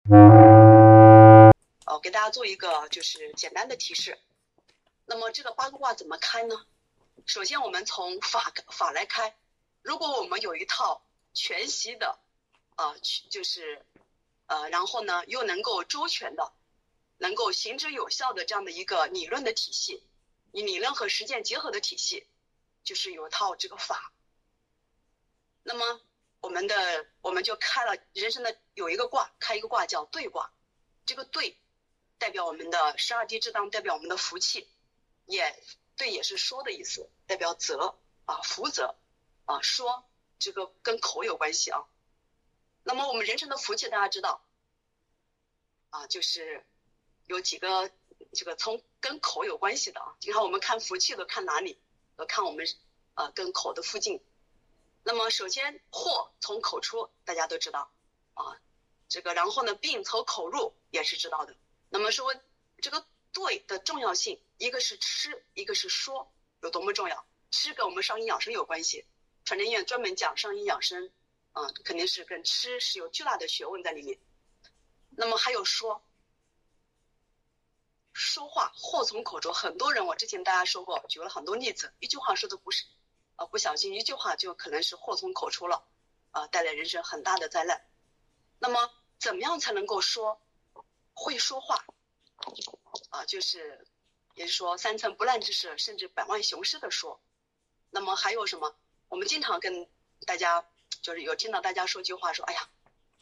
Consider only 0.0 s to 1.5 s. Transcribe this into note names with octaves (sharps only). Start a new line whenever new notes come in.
G#2
A2